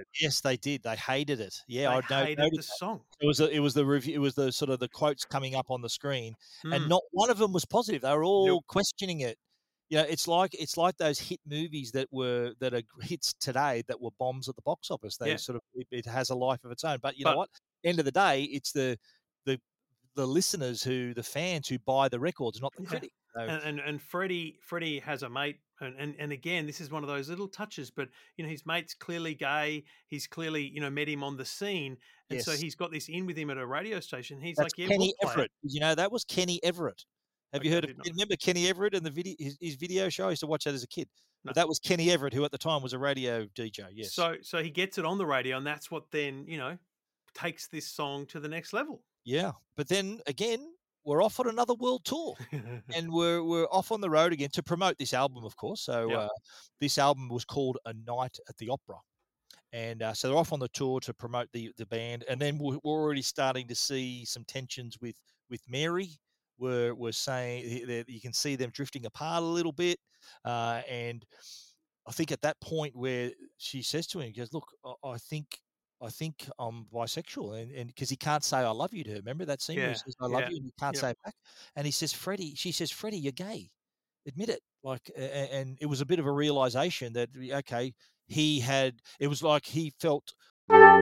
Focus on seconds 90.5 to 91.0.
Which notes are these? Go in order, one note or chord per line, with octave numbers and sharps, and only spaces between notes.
F#2 G4 A4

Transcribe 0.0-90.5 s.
it. Yes, they did. They hated it. Yeah, They I know. hated the song. It was a, it was the review. It was the sort of the quotes coming up on the screen, Mm. and not one of them was positive. They were all questioning it. You know, it's like it's like those hit movies that were that are hits today that were bombs at the box office. They Yeah. sort of it, it has a life of its own. But you know what? End of the day, it's the the listeners who the fans who buy the records, not the Yeah. critic. So, and, and and Freddie Freddie has a mate and, and and again this is one of those little touches but you know his mate's clearly gay he's clearly you know met him on the scene and so he's got this in with him at a radio station he's That's like yeah Kenny we'll play it." Everett. You know, that was Kenny Everett. Have you Okay, I heard of? You remember Kenny Everett and the video his, his video show? I used to watch that as a kid. But that was Kenny Everett, who at the time was a radio DJ. Yes. so so he gets it on the radio and that's what then you know takes this song to the next level yeah, but then again, we're off on another world tour, and we're we're off on the road again to promote this album, of course. So Yeah. uh, this album was called A Night at the Opera. And uh, so they're off on the tour to promote the, the band, and then we're, we're already starting to see some tensions with with Mary. We're we're saying that you can see them drifting apart a little bit, uh, and I think at that point where she says to him, he "Goes, look, I, I think I think I'm bisexual," and and because he can't say "I love you" to her. Remember that scene where Yeah, he says "I love yeah, you" and he can't say it back, and he says, "Freddie," she says, "Freddie, you're gay. Admit it." Like, and it was a bit of a realization that okay, he had. It was like he felt.